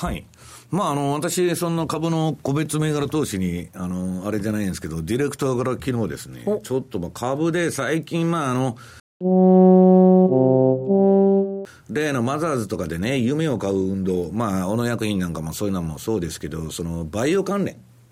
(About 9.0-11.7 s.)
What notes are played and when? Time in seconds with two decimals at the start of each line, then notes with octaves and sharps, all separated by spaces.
9.23 F#3
10.30 C3
10.89 G3